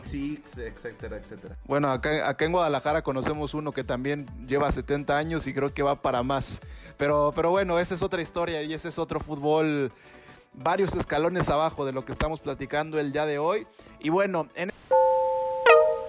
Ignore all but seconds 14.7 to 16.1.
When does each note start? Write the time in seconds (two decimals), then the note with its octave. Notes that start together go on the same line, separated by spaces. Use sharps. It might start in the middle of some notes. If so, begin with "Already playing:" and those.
14.91 C5 A5
15.66 A#4 D#5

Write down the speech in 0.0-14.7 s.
Six, etcétera, etcétera. Bueno, acá, acá en Guadalajara conocemos uno que también lleva 70 años y creo que va para más. Pero, pero bueno, esa es otra historia y ese es otro fútbol varios escalones abajo de lo que estamos platicando el día de hoy. Y bueno, en